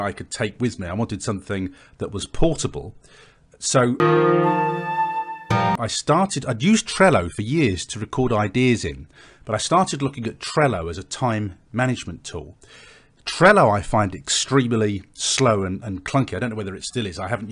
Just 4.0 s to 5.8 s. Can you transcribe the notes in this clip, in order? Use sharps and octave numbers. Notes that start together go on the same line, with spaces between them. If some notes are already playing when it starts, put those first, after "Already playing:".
Already playing: D#3 F3
A5
F3 G3 A#5